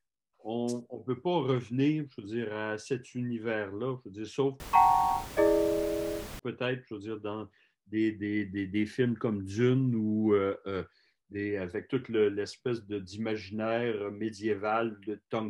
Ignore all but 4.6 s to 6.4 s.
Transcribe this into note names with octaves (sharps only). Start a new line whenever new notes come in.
F#5 G5 A5 A#5 C#6
E4 G#4 D5 D#5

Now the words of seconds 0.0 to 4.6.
on ne peut pas revenir, je veux dire, à cet univers-là, je veux dire, sauf